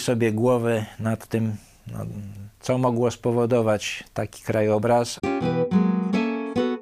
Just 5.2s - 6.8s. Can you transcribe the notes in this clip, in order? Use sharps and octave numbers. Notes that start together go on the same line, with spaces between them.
C#4 F4 G4
B2 E3 G4 B4
F#3 G#3 A#3
A#3 C#4 A4 E5 G#5 A5
B3 F#4 A4